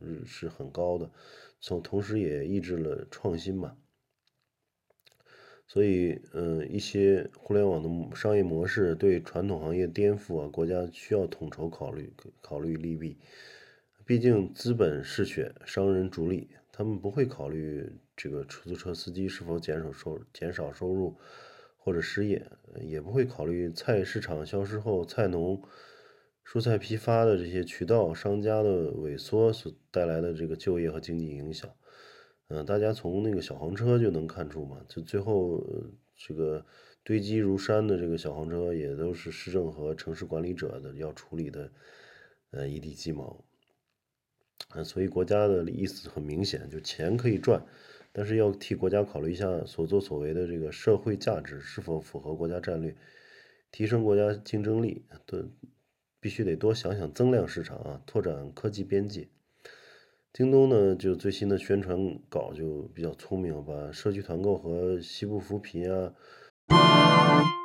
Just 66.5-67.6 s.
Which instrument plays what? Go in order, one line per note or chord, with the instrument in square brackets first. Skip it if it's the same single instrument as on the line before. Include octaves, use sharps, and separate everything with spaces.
[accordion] B2 A3 D4 [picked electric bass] D3 E3 F3 [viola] F4 C6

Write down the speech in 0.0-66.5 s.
是很高的，从同时也抑制了创新嘛。所以，嗯，一些互联网的商业模式对传统行业颠覆啊，国家需要统筹考虑，考虑利弊。毕竟资本嗜血，商人逐利，他们不会考虑这个出租车司机是否减少收减少收入或者失业，也不会考虑菜市场消失后菜农、蔬菜批发的这些渠道商家的萎缩所带来的这个就业和经济影响。嗯，大家从那个小黄车就能看出嘛，就最后这个堆积如山的这个小黄车，也都是市政和城市管理者的要处理的，呃，一地鸡毛。嗯，所以国家的意思很明显，就钱可以赚，但是要替国家考虑一下所作所为的这个社会价值是否符合国家战略，提升国家竞争力，都必须得多想想增量市场啊，拓展科技边界。京东呢，就最新的宣传稿就比较聪明，把社区团购和西部扶贫啊、